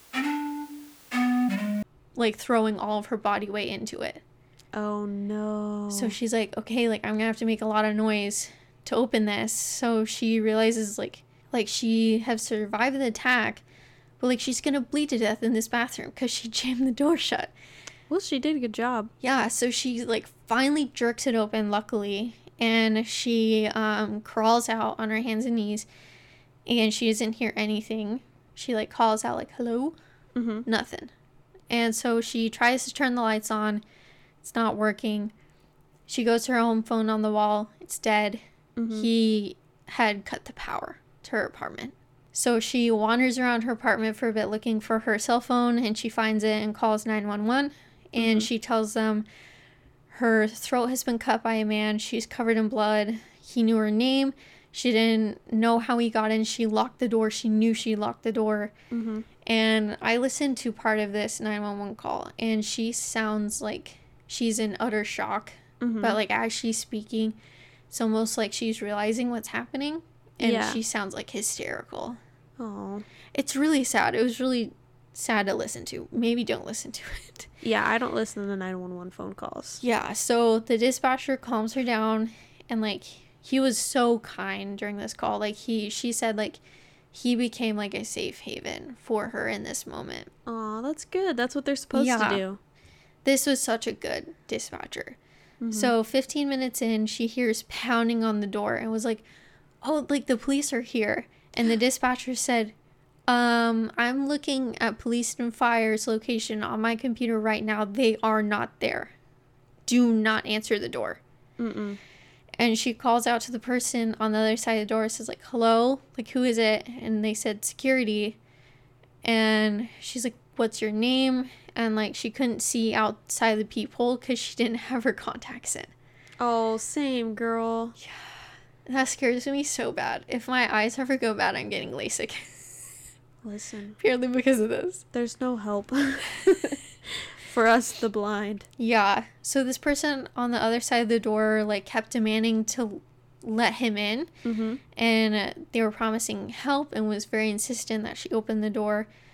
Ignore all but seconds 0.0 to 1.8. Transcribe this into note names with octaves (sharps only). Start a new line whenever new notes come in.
C4
D4
B3
G3
G#3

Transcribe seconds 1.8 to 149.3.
like throwing all of her body weight into it. Oh no. So she's like, okay, like I'm gonna have to make a lot of noise to open this. So she realizes like like she have survived the attack, but like she's gonna bleed to death in this bathroom because she jammed the door shut. Well, she did a good job. Yeah, so she like finally jerks it open, luckily, and she um, crawls out on her hands and knees, and she doesn't hear anything. She like calls out like "hello," Mm-hmm. nothing, and so she tries to turn the lights on. It's not working. She goes to her home phone on the wall. It's dead. He had cut the power to her apartment. So she wanders around her apartment for a bit looking for her cell phone and she finds it and calls 911 and she tells them her throat has been cut by a man. She's covered in blood. He knew her name. She didn't know how he got in. She locked the door. She knew she locked the door. Mm-hmm. And I listened to part of this 911 call and she sounds like she's in utter shock. Mhm. But like as she's speaking, it's almost like she's realizing what's happening and Yeah. she sounds like hysterical. Oh. It's really sad. It was really sad to listen to. Maybe don't listen to it. Yeah, I don't listen to the 911 phone calls. Yeah, so the dispatcher calms her down and like he was so kind during this call. Like he she said like he became like a safe haven for her in this moment. Oh, that's good. That's what they're supposed Yeah. to do. This was such a good dispatcher. Mm-hmm. So 15 minutes in, she hears pounding on the door and was like, "Oh, like the police are here." And the dispatcher said, "Um, I'm looking at police and fire's location on my computer right now. They are not there. Do not answer the door." Mm-mm. And she calls out to the person on the other side of the door, says like, "Hello, like who is it?" And they said security. And she's like, what's your name? And like she couldn't see outside the peephole because she didn't have her contacts in. Oh, same girl. Yeah, That scares me so bad. If my eyes ever go bad, I'm getting LASIK. Listen, Purely because of this. there's no help for us, the blind. Yeah. So this person on the other side of the door like kept demanding to let him in Mm-hmm. and uh, they were promising help and was very insistent that she open the door.